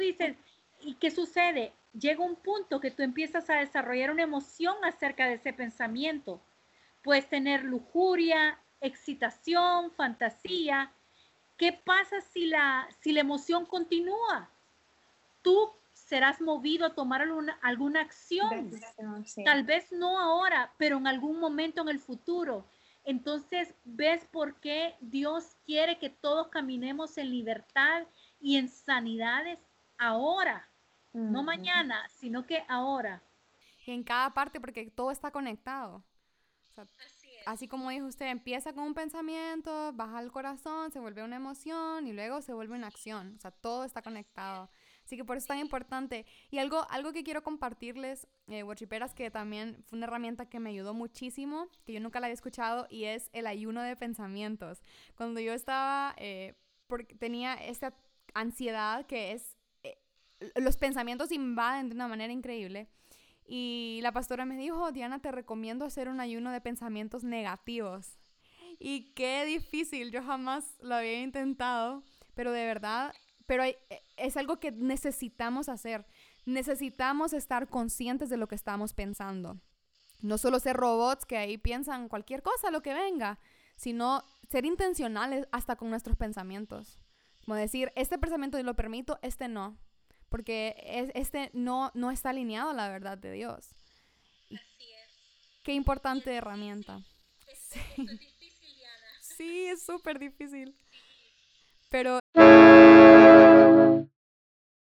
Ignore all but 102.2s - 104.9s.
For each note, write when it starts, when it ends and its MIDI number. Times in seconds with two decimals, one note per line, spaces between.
102.38 103.96 45
102.38 103.96 49
102.38 103.96 64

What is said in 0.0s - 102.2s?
dices, ¿y qué sucede? Llega un punto que tú empiezas a desarrollar una emoción acerca de ese pensamiento. Puedes tener lujuria, excitación, fantasía. ¿Qué pasa si la, si la emoción continúa? Tú serás movido a tomar alguna, alguna acción. Tal vez no ahora, pero en algún momento en el futuro. Entonces, ¿ves por qué Dios quiere que todos caminemos en libertad y en sanidades ahora? No mañana, sino que ahora. Y en cada parte, porque todo está conectado. Así, así como dijo usted, empieza con un pensamiento, baja al corazón, se vuelve una emoción y luego se vuelve una acción. O sea, todo está conectado. Así que por eso es tan importante. Y algo, algo que quiero compartirles, eh, que también fue una herramienta que me ayudó muchísimo, que yo nunca la había escuchado, y es el ayuno de pensamientos. Cuando yo estaba, eh, porque tenía esta ansiedad que es, eh, los pensamientos invaden de una manera increíble. Y la pastora me dijo, Diana, te recomiendo hacer un ayuno de pensamientos negativos. Y qué difícil, yo jamás lo había intentado, pero de verdad pero es algo que necesitamos hacer. Necesitamos estar conscientes de lo que estamos pensando. No solo ser robots que ahí piensan cualquier cosa, lo que venga, sino ser intencionales hasta con nuestros pensamientos. Como decir, este pensamiento lo permito, este no. Porque este no, no está alineado a la verdad de Dios. Así es. Qué importante herramienta. sí. es difícil, Diana. Sí, es súper difícil pero